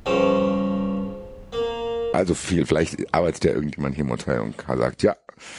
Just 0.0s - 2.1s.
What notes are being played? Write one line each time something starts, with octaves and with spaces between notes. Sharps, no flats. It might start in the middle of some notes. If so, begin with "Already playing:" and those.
G2 C#3 F3
A#3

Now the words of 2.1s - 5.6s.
Also viel, vielleicht arbeitet ja irgendjemand hier im Hotel und sagt, ja,